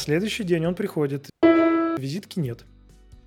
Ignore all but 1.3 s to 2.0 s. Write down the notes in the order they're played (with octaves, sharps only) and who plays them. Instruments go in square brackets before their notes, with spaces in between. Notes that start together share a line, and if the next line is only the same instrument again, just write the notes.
[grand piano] E4